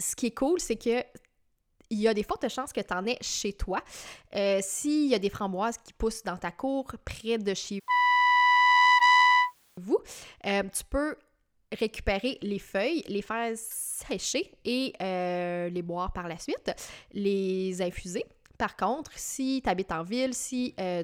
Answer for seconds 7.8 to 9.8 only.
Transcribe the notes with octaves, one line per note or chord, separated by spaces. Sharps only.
B5
B5